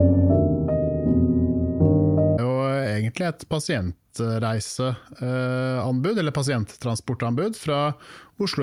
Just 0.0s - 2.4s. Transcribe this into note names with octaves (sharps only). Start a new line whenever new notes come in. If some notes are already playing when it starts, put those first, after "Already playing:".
Already playing: F#1 F2 C#3 D5
E1 D2 C3 D#3 E5
D#5
F1 E2 B2
G1 G2 D#3
D#5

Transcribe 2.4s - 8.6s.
jo egentlig et pasientreiseanbud, eller pasienttransportanbud, fra Oslo